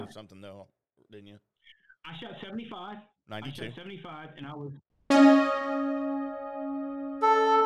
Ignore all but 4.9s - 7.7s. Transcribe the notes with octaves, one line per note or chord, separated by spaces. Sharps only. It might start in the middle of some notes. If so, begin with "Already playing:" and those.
C#4 D#5
A4